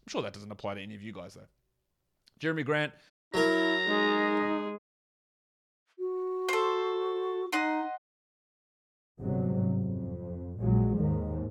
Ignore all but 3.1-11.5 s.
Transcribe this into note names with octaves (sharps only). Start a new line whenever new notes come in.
F#3 E4 A#4 A#5
G#3 D#4 G#4
F#4
A4 C5
D#4 D#5 F#5 C6
G1 G#2 C3 F#3
F2
A#1 A#2 F#3 G#3
D#2 G#2 D#3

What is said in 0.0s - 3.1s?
I'm sure that doesn't apply to any of you guys though. Jerami Grant